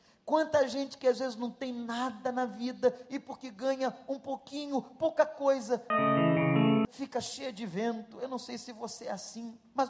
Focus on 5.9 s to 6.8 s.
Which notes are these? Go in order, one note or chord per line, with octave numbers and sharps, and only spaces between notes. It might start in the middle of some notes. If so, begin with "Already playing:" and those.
Already playing: A3 D#5
C#3
E3
C#3
A3